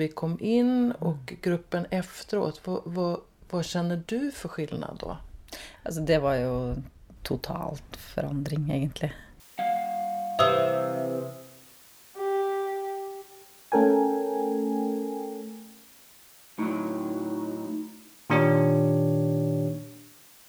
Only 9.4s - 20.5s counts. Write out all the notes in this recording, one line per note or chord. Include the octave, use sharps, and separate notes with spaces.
G3 F5 F#5
C3 E3 E5 D#6 E6
G4
A3 C#4 A4 A#4 G5 G#5
A2 F#3 D#4
A#2 D#3 D4 G4 C#5